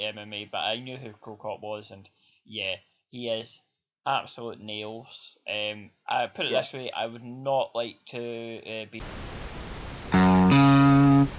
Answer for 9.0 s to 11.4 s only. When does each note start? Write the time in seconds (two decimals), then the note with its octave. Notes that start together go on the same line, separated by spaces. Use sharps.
10.14 F#2
10.51 C#3